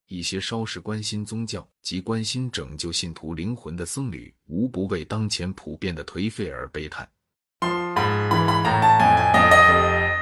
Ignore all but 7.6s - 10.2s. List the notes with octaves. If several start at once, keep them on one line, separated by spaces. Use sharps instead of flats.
F3 C6
G#2 B5
E3 B5
B5
A2 A#5
A5
F2 G#5
G#5
F2 D#5
D#5
F1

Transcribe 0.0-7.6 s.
一些稍事关心宗教及关心拯救信徒灵魂的僧侣，无不为当前普遍的颓废而悲叹。